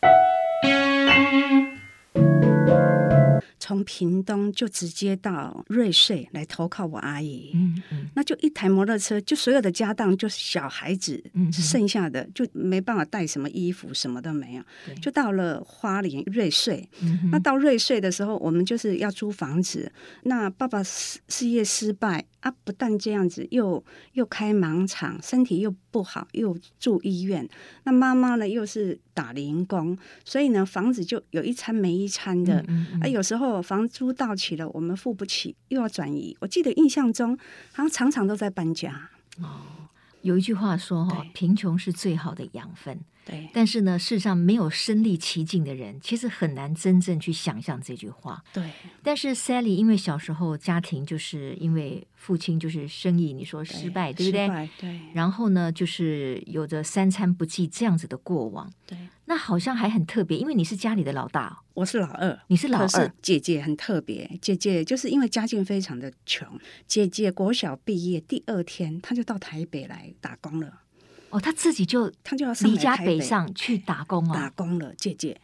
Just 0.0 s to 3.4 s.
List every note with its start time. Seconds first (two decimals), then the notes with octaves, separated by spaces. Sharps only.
0.03 E5 F#5
0.64 C#4
1.07 C7 E7 F#7
2.16 D3 F3 A3 E4 F4 C#5
2.42 A3 A4 B4
2.66 D#4 C5 C#5 D#5 F5
3.11 C#3 G#3 E5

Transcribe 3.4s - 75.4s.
从屏东就直接到瑞穗来投靠我阿姨。嗯嗯，那就一台摩托车，就所有的家当就是小孩子剩下的，就没办法带什么衣服，什么都没有，就到了花莲瑞穗。那到瑞穗的时候，我们就是要租房子。那爸爸是。事业失败啊！不但这样子，又又开盲场，身体又不好，又住医院。那妈妈呢，又是打零工，所以呢，房子就有一餐没一餐的。嗯嗯嗯啊，有时候房租到期了，我们付不起，又要转移。我记得印象中，好像常常都在搬家。哦，有一句话说哈，贫穷是最好的养分。对，但是呢，世上没有身历其境的人，其实很难真正去想象这句话。对，但是 Sally 因为小时候家庭就是因为父亲就是生意，你说失败，对，对不对？失败，对。然后呢，就是有着三餐不继这样子的过往。对，那好像还很特别，因为你是家里的老大，我是老二，你是老二，姐姐很特别，姐姐就是因为家境非常的穷，姐姐国小毕业第二天，她就到台北来打工了。哦，他自己就他就要离家北上去打工啊，打工了，姐姐。